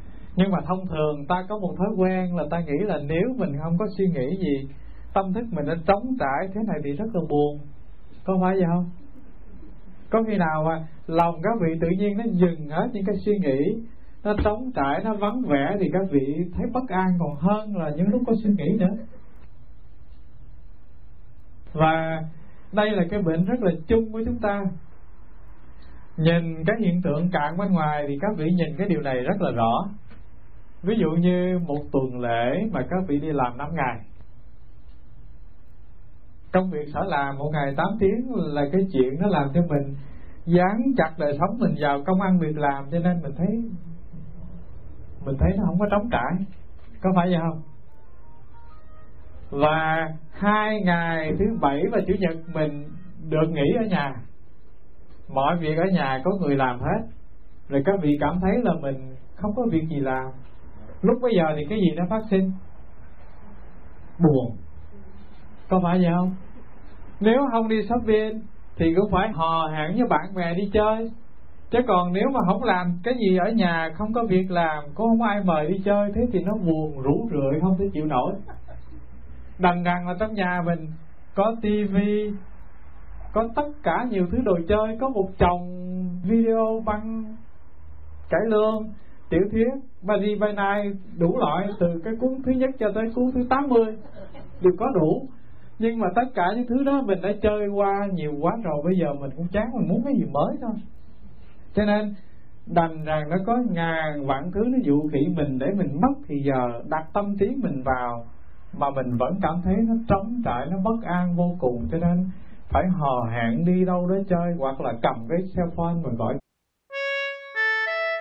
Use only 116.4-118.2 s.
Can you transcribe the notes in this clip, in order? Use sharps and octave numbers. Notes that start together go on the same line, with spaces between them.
C#5
A4
E5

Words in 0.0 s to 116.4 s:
nhưng mà thông thường ta có một thói quen là ta nghĩ là nếu mình không có suy nghĩ gì, tâm thức mình nó trống trải, thế này thì rất là buồn. Có phải vậy không? Có khi nào mà lòng các vị tự nhiên nó dừng hết những cái suy nghĩ, nó trống trải, nó vắng vẻ thì các vị thấy bất an còn hơn là những lúc có suy nghĩ nữa. Và đây là cái bệnh rất là chung của chúng ta. Nhìn cái hiện tượng cạn bên ngoài thì các vị nhìn cái điều này rất là rõ ví dụ như một tuần lễ mà các vị đi làm 5 ngày. Công việc sở làm một ngày 8 tiếng là cái chuyện nó làm cho mình dán chặt đời sống mình vào công ăn việc làm, cho nên mình thấy mình thấy nó không có trống trải. Có phải vậy không? Và hai ngày thứ bảy và chủ nhật mình được nghỉ ở nhà. Mọi việc ở nhà có người làm hết. Rồi các vị cảm thấy là mình không có việc gì làm lúc bây giờ thì cái gì nó phát sinh? Buồn. Có phải vậy không? Nếu không đi shopping thì cũng phải hò hẹn với bạn bè đi chơi. Chứ còn nếu mà không làm cái gì ở nhà, không có việc làm, cũng không ai mời đi chơi, thế thì nó buồn rủ rượi, không thể chịu nổi. Đằng đằng là trong nhà mình, có tivi có tất cả nhiều thứ đồ chơi, có một chồng video băng, cải lương, tiểu thuyết. Bari by này? Đủ loại, từ cái cuốn thứ nhất cho tới cuốn thứ 80 đều có đủ. Nhưng mà tất cả những thứ đó mình đã chơi qua nhiều quá rồi, bây giờ mình cũng chán, mình muốn cái gì mới thôi. Cho nên, đành rằng nó có ngàn vạn thứ nó dụ khỉ mình để mình mất thì giờ đặt tâm trí mình vào mà mình vẫn cảm thấy nó trống trải, nó bất an vô cùng. Cho nên, phải hò hẹn đi đâu đó chơi hoặc là cầm cái cell phone mình gọi